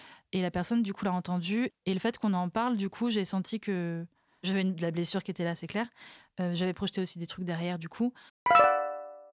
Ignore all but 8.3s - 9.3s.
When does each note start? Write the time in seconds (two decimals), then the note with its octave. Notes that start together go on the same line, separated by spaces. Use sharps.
8.46 B5
8.51 F5
8.55 E6
8.59 D5
8.64 F#5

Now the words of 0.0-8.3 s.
Et la personne, du coup, l'a entendu. Et le fait qu'on en parle, du coup, j'ai senti que J'avais de la blessure qui était là, c'est clair. Euh, J'avais projeté aussi des trucs derrière, du coup.